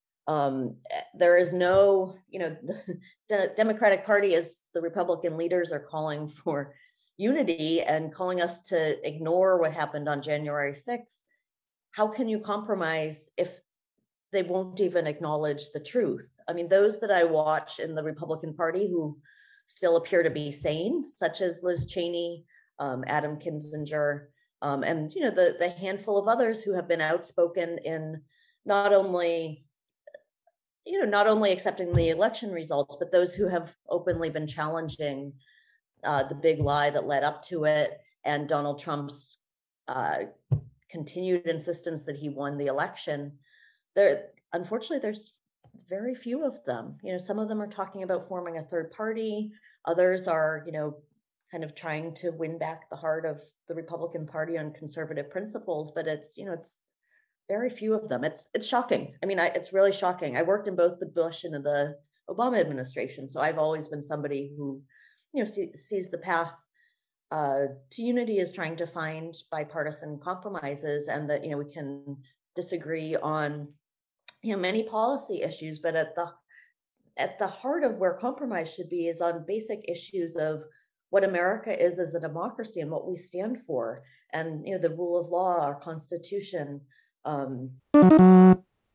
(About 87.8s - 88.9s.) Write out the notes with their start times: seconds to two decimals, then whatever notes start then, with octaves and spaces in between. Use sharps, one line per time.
87.94 D4
88.02 F#3
88.11 D#4
88.19 F#3